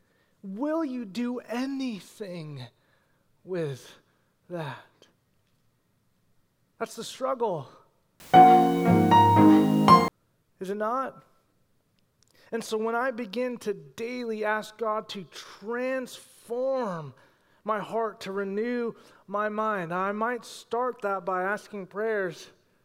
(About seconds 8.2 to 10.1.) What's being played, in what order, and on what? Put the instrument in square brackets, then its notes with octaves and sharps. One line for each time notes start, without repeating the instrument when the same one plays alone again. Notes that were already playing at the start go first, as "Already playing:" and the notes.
[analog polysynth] F3 A#3 C#4 F4 [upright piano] F#5
[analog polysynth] G#2 F3 A#3
[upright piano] A#5
[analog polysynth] D#3 G#3 C4 D#4
[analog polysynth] F3 A#3 [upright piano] C6